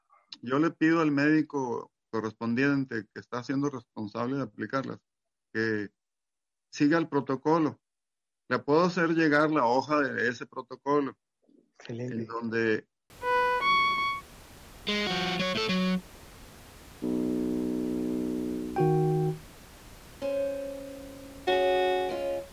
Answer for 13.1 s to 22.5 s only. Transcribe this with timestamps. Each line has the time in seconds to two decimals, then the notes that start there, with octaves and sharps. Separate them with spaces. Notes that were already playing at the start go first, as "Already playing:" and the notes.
13.24 B4
13.63 C#6
14.88 G#3
15.07 F3 F#4
15.39 F#3 C#5
15.55 A2 A4
15.69 F#3
17.03 B1
18.76 D#3 F#4 G5
20.22 C#4 C5
21.48 C#4 F#4 G#4
22.09 G#3 C#4 F4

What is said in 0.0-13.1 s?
yo le pido al médico correspondiente que está siendo responsable de aplicarlas, que siga el protocolo. Le puedo hacer llegar la hoja de ese protocolo, Excelente. en donde